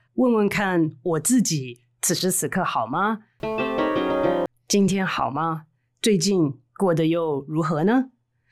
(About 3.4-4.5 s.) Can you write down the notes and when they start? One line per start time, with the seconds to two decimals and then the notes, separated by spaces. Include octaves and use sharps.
3.43 A3
3.58 C4 G4 A5
3.78 D#4 A#4 C#5 B5
3.95 F#3 C#4 G#4
4.10 D#4
4.23 F3 G3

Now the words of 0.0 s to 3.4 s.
问问看我自己此时此刻好吗？